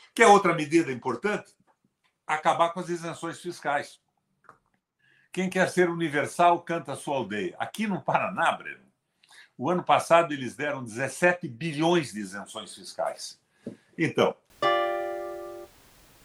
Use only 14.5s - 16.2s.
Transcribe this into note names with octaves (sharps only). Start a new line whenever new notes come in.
F4 G4 D5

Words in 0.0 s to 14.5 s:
Que é outra medida importante? Acabar com as isenções fiscais. Quem quer ser universal, canta a sua aldeia. Aqui no Paraná, Breno, o ano passado eles deram 17 bilhões de isenções fiscais. Então,